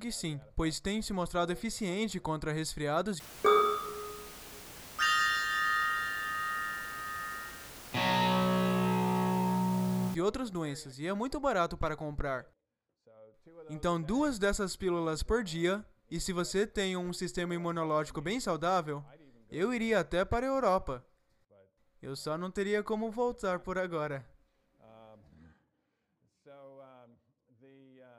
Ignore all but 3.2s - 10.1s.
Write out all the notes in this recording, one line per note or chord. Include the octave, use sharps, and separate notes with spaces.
G#4 D#6 E6
D#6 F6 G6 A6 A#6 F7
B2 F#3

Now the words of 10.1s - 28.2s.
e outras doenças e é muito barato para comprar. Então, duas dessas pílulas por dia, e se você tem um sistema imunológico bem saudável, eu iria até para a Europa. Eu só não teria como voltar por agora.